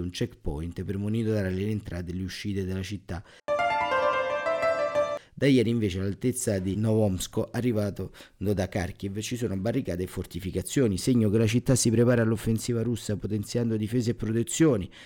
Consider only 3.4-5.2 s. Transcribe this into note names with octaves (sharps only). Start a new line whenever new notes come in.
D5
F5
A5
B5
C5
D5
C5
D5
E5
E5
D5
D5